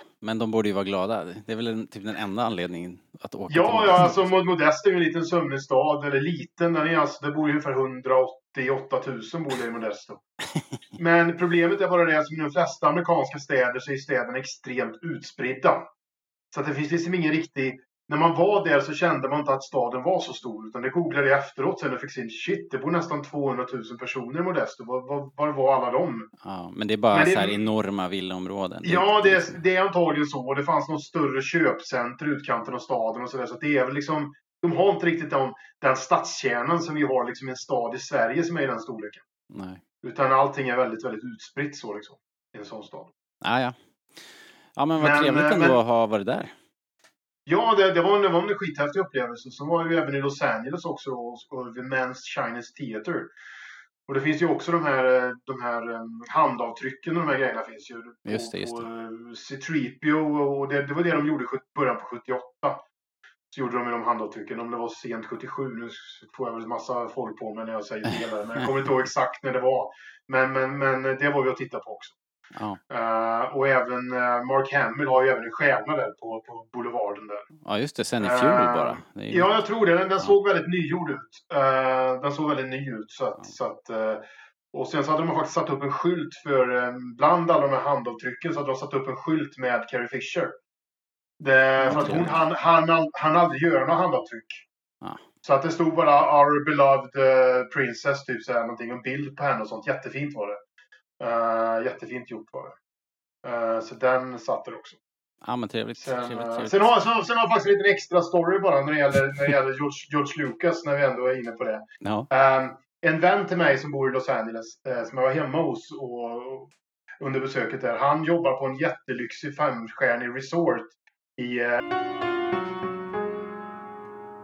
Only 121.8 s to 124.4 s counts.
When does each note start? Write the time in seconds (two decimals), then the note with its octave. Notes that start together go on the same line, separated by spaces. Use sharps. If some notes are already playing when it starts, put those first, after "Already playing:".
Already playing: D4 F4 F5
121.91 F#4 F#5
122.21 F4 F5
122.52 F#3 F#4
122.83 F#3 F#4
123.13 G#3 G#4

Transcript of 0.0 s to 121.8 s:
Men de borde ju vara glada. Det är väl en, typ den enda anledningen att åka Ja, till ja alltså Modest är ju en liten sömnig stad. Eller liten, den är alltså, det bor ju ungefär 188 000 bor det i Modesto. Men problemet är bara det att i de flesta amerikanska städer så är städerna extremt utspridda. Så att det finns liksom ingen riktig när man var där så kände man inte att staden var så stor. Utan det googlade jag efteråt sen och fick se shit, det bor nästan 200 000 personer i Modesto. Var, var, var var alla de? Ja, men det är bara men så här enorma villaområden. Ja, det är, det är antagligen så. Det fanns något större köpcenter i utkanten av staden och sådär. Så, det är väl liksom, de har inte riktigt den, den stadskärnan som vi har liksom i en stad i Sverige som är i den storleken. Nej. Utan allting är väldigt, väldigt utspritt så liksom. I en sån stad. Ja, ja. Ja, men vad men, trevligt ändå men, att ha varit där. Ja, det, det, var en, det var en skithäftig upplevelse. Sen var vi även i Los Angeles också och, och vid Men's Chinese Theater. Och det finns ju också de här, de här um, handavtrycken och de här grejerna finns ju. Just det, just det. På, uh, C-3PO och det, det, var det de gjorde i början på 78. Så gjorde de med de handavtrycken. Om det var sent 77, nu får jag väl massa folk på mig när jag säger det. Men jag kommer inte ihåg exakt när det var. Men, men, men det var vi att titta på också. Ja. Uh, och även uh, Mark Hamill har ju även en stjärna där på, på Boulevarden där. Ja just det, sen i fjol uh, bara. Ju... Ja jag tror det. Den, den såg väldigt nygjord ut. den såg väldigt ny ut. Så att, ja. så att, och sen så hade de faktiskt satt upp en skylt för, bland alla de här handavtrycken så hade de satt upp en skylt med Carrie Fisher. Det, för att hon han, han, han aldrig göra några handavtryck. Ja. Så att det stod bara Our beloved princess, typ så här, någonting, en bild på henne och sånt. Jättefint var det. Uh, jättefint gjort var det. Uh, så den satt där också. Ja men trevligt. Sen, trevligt, trevligt. sen, har, sen, sen har jag faktiskt en liten extra story bara när det gäller, när det gäller George, George Lucas, när vi ändå är inne på det. Ja. Um, en vän till mig som bor i Los Angeles, uh, som jag var hemma hos och, under besöket där. Han jobbar på en jättelyxig femstjärnig resort i,